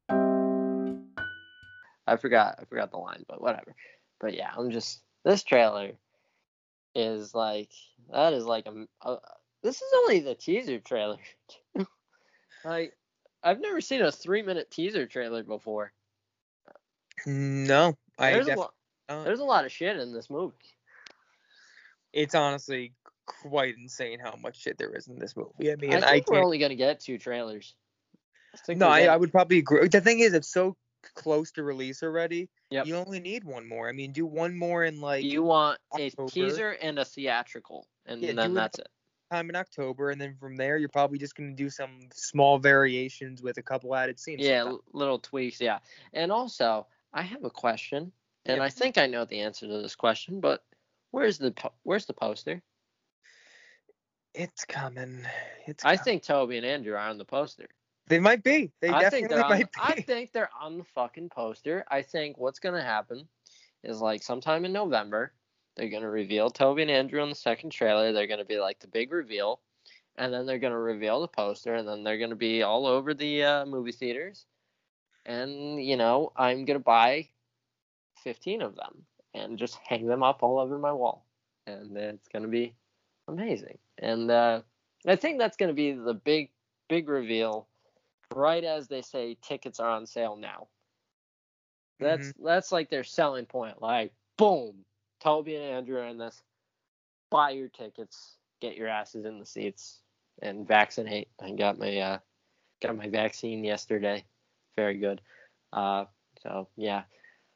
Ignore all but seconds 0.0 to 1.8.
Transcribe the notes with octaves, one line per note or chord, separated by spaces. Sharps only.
G3 C4 D#5 E5 G5
F#6